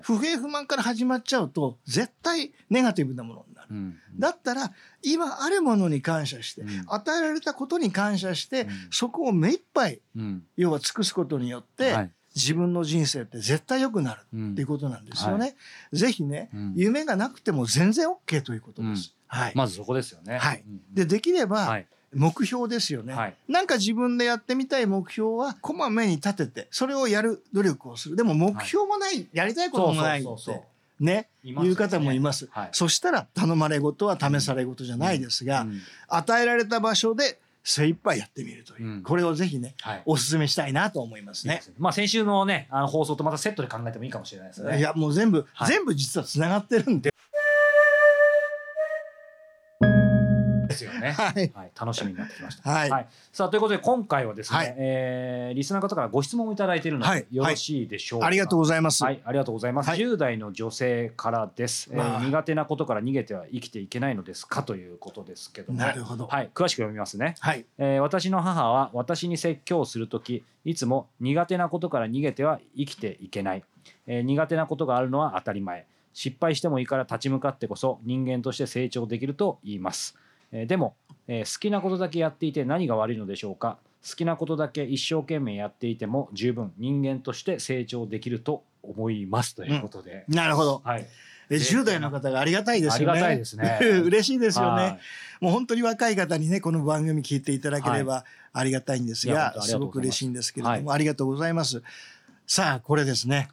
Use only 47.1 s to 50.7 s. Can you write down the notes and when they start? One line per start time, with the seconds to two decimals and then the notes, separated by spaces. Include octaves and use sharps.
47.34 D5
48.76 D#5
49.81 D2 B2 G3 G#3 D#5 G#6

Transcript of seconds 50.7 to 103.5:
ですよね。はい。楽しみになってきました。はいさあ、ということで今回はですね、はいえーリスナーの方からご質問をいただいているので、はいよろしいでしょうか？ありがとうございます。はい、ありがとうございます。はい10代の女性からです、えー苦手なことから逃げては生きていけないのですかということですけども。なるほどはい、詳しく読みますね。はい。えー私の母は私に説教をするときいつも苦手なことから逃げては生きていけない、えー苦手なことがあるのは当たり前。失敗してもいいから立ち向かってこそ人間として成長できると言います、えーでも、えー好きなことだけやっていて何が悪いのでしょうか？好きなことだけ一生懸命やっていても十分人間として成長できると思いますということで、なるほど。はい え10代の方がありがたいですよね。ありがたいですね 嬉しいですよはねい。もう本当に若い方にね、この番組聞いていただければありがたいんですが、すごく嬉しいんですけれども、はありがとうございます。さあ、これですね。